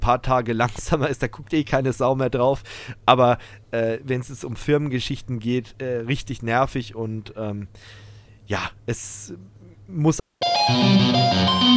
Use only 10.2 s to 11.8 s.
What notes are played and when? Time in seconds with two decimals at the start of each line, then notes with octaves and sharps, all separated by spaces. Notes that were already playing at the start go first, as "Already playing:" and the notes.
10.43 F5
10.56 G#5
10.69 B2
10.82 G3
10.99 B2
11.15 F5
11.31 F#2
11.48 C6
11.61 B3